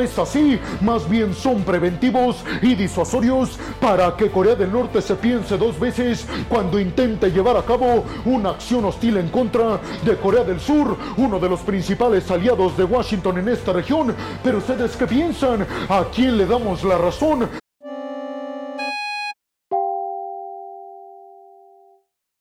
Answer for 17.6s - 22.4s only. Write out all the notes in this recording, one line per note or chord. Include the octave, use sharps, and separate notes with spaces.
C4 C#4 D5
G#5
G4 F5 G5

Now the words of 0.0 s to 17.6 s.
es así, más bien son preventivos y disuasorios para que Corea del Norte se piense dos veces cuando intente llevar a cabo una acción hostil en contra de Corea del Sur, uno de los principales aliados de Washington en esta región. Pero ustedes qué piensan? ¿A quién le damos la razón?